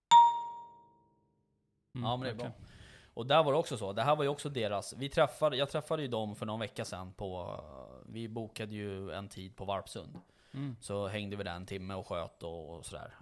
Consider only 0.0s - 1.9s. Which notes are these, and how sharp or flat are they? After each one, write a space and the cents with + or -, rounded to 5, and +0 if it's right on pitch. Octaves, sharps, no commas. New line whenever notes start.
A#5 +20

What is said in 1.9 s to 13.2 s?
ja men det är bra. Och där var det också så, det här var ju också deras, vi träffade, jag träffade ju dem för någon vecka sedan på, vi bokade ju en tid på Varpsund. Så hängde vi där en timme och sköt och, och sådär.